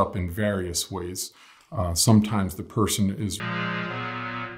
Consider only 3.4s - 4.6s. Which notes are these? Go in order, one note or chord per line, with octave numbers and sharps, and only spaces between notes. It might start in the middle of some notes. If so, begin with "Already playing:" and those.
Already playing: A#2 F3 G#3 G#4
A#2 F#3 B3